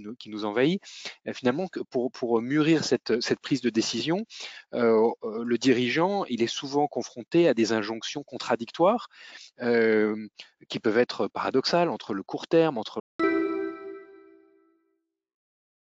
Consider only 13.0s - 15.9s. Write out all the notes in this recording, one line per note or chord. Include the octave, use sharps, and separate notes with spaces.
E4 G4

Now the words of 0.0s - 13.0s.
nous, envahit. finalement, pour, mûrir cette, prise de décision, le dirigeant, il est souvent confronté à des injonctions contradictoires euh, qui peuvent être paradoxales entre le court terme, entre